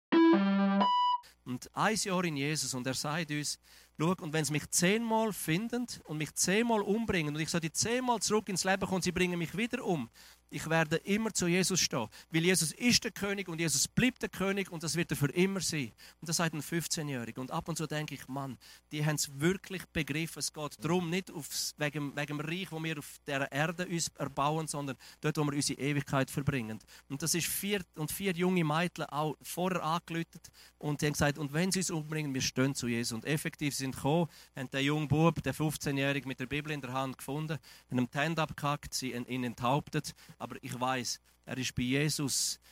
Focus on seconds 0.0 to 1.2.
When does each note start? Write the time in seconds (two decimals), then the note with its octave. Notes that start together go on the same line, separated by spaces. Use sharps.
0.14 E4
0.33 G3
0.82 B5